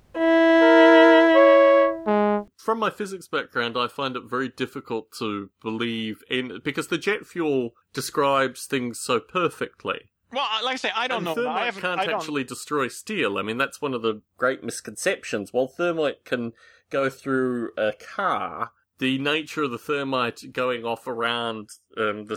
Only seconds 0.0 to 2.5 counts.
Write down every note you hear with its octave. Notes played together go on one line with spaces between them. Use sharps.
E4
A#4
C#5
G#3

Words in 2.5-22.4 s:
from my physics background, I find it very difficult to believe in because the jet fuel describes things so perfectly. Well, like I say, I don't and know. Thermite I can't actually destroy steel. I mean, that's one of the great misconceptions. While thermite can go through a car, the nature of the thermite going off around um, the